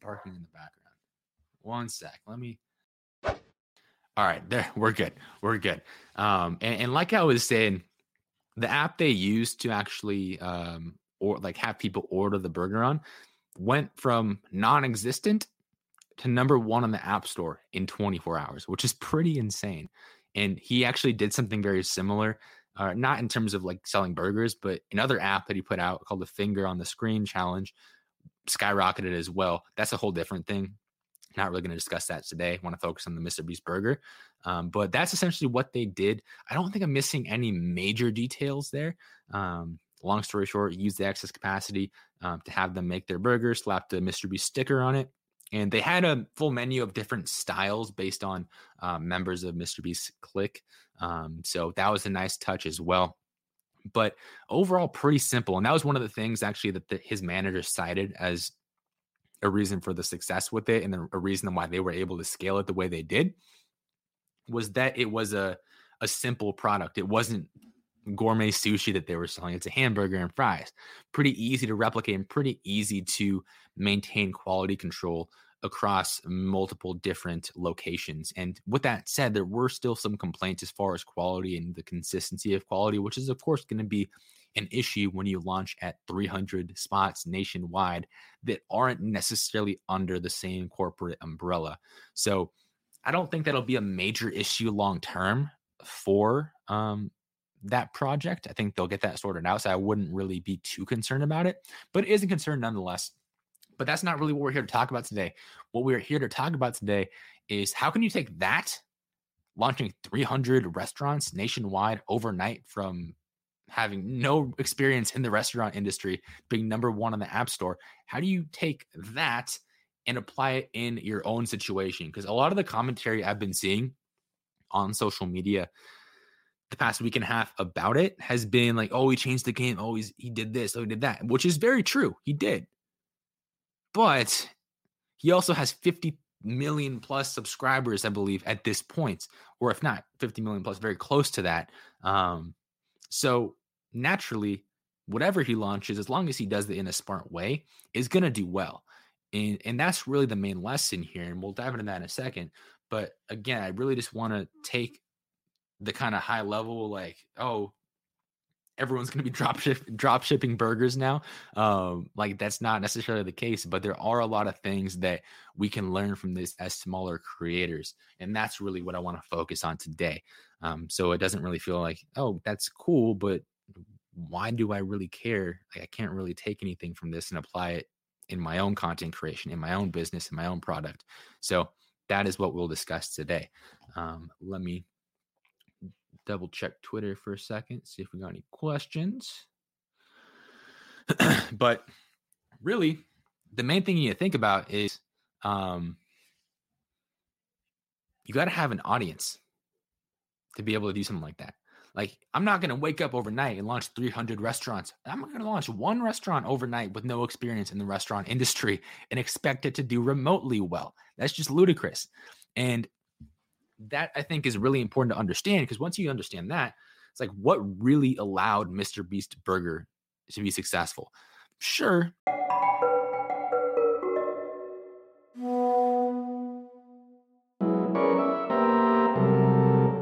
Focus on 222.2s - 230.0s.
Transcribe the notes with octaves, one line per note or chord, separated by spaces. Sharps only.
F#5
B5
G5
B4
G5
F#5
B4
A#4
F#4
D#5
B3
F#3 G#3 B3 E4
C#4 G#4 A#4 B4 D5 C#6
E5
A#3 B3 G4 C5 E5 A#5
C3 F#3 G3 A4 A#4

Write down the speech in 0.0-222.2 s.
barking in the background. One sec. Let me. All right, there we're good. We're good. Um, and, and like I was saying, the app they used to actually um, or like have people order the burger on went from non-existent to number one on the App Store in 24 hours, which is pretty insane. And he actually did something very similar, uh, not in terms of like selling burgers, but another app that he put out called the Finger on the Screen Challenge skyrocketed as well. That's a whole different thing. Not really going to discuss that today. I want to focus on the Mr. Beast burger. Um, but that's essentially what they did. I don't think I'm missing any major details there. Um, long story short, use the excess capacity um, to have them make their burgers, slap the Mr. Beast sticker on it, and they had a full menu of different styles based on uh, members of Mr. Beast's Clique. Um, so that was a nice touch as well. But overall, pretty simple. And that was one of the things actually that the, his manager cited as a reason for the success with it and a reason why they were able to scale it the way they did was that it was a, a simple product. It wasn't gourmet sushi that they were selling. It's a hamburger and fries. Pretty easy to replicate and pretty easy to maintain quality control across multiple different locations. And with that said, there were still some complaints as far as quality and the consistency of quality, which is, of course, going to be an issue when you launch at 300 spots nationwide that aren't necessarily under the same corporate umbrella. So I don't think that'll be a major issue long term for um, that project. I think they'll get that sorted out. So I wouldn't really be too concerned about it, but it is a concern nonetheless. But that's not really what we're here to talk about today. What we're here to talk about today is how can you take that, launching 300 restaurants nationwide overnight from having no experience in the restaurant industry, being number one on the App Store, how do you take that and apply it in your own situation? Because a lot of the commentary I've been seeing on social media the past week and a half about it has been like, oh, he changed the game. Oh, he's, he did this. Oh, he did that, which is very true. He did. But he also has 50 million plus subscribers, I believe, at this point, or if not 50 million plus, very close to that. Um, so naturally, whatever he launches, as long as he does it in a smart way, is going to do well. And, and that's really the main lesson here. And we'll dive into that in a second. But again, I really just want to take the kind of high level like oh everyone's going to be drop ship, drop shipping burgers now um, like that's not necessarily the case but there are a lot of things that we can learn from this as smaller creators and that's really what i want to focus on today um, so it doesn't really feel like oh that's cool but why do I really care? Like, I can't really take anything from this and apply it in my own content creation, in my own business, in my own product. So that is what we'll discuss today. Um, let me double check Twitter for a second, see if we got any questions. but really, the main thing you need to think about is um, you got to have an audience to be able to do something like that. Like, I'm not going to wake up overnight and launch 300 restaurants. I'm going to launch one restaurant overnight with no experience in the restaurant industry and expect it to do remotely well. That's just ludicrous. And that I think is really important to understand because once you understand that, it's like what really allowed Mr. Beast Burger to be successful. Sure,